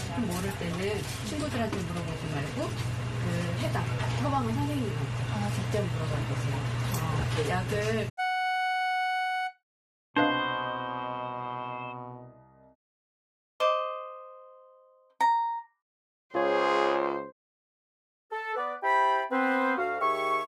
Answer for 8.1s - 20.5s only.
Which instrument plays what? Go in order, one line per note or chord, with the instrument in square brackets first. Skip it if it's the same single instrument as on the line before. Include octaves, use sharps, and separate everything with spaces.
[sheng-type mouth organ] F#5
[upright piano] C2 D#5 F#6 [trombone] B2 [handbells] D4 B4 F5 [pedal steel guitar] C5
[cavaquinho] C5 D#5 D6
A#5
[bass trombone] C#2 [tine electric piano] F4 C#5 [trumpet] G#4 [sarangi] C5
[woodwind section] A4
B3 B4 D5
E4 G4 C5 G5 A5 B5
B3 C4 B4 C5
D2 F#4 F5
D#2 G4 G#4 E5 C#6